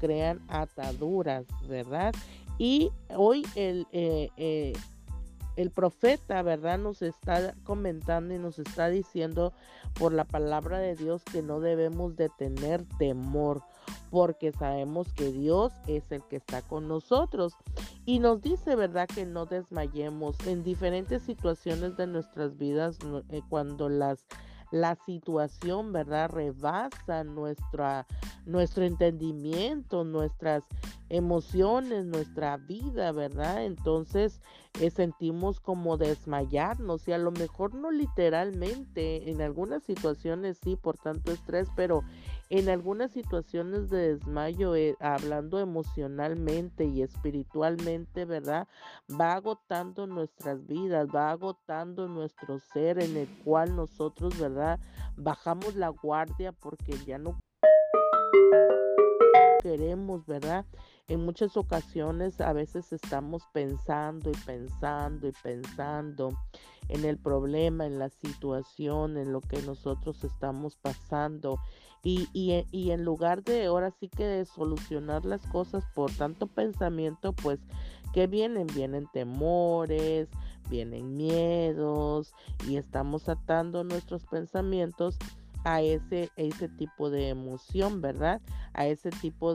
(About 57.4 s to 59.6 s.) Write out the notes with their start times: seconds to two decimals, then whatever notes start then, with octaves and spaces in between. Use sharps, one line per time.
57.63 D#5
57.94 A4
58.13 E6
58.33 G4
58.52 D#5
58.70 C5
58.98 G#4
59.21 A#4
59.34 F#5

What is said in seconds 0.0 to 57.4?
crean ataduras, ¿verdad? Y hoy el, eh, eh, el profeta, ¿verdad? Nos está comentando y nos está diciendo por la palabra de Dios que no debemos de tener temor, porque sabemos que Dios es el que está con nosotros. Y nos dice, ¿verdad? Que no desmayemos en diferentes situaciones de nuestras vidas, eh, cuando las la situación, ¿verdad? Rebasa nuestra, nuestro entendimiento, nuestras emociones, nuestra vida, ¿verdad? Entonces eh, sentimos como desmayarnos y a lo mejor no literalmente, en algunas situaciones sí, por tanto estrés, pero en algunas situaciones de desmayo, eh, hablando emocionalmente y espiritualmente, ¿verdad? Va agotando nuestras vidas, va agotando nuestro ser en el cual nosotros, ¿verdad? Bajamos la guardia porque ya no